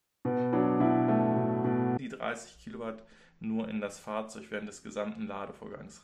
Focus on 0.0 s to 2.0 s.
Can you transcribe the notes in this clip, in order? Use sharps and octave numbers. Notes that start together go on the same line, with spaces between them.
B2 B3
F#3 D4
B2 E4
B2 A3
B2
B2